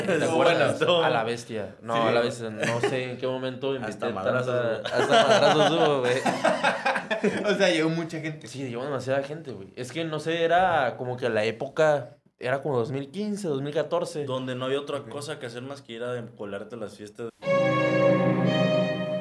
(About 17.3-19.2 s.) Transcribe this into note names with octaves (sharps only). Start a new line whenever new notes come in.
C3 D#3 F#3 C#5
D#5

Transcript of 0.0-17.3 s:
¿Te Estuvo acuerdas? bueno. A la bestia. No, Sí. a la bestia. No sé en qué momento invité Hasta madrazos. Hasta madrazos hubo, güey. O sea, llegó mucha gente. Sí, llegó demasiada gente, güey. Es que, no sé, era como que la época... Era como 2015, 2014. Donde no había otra cosa que hacer más que ir a colarte a las fiestas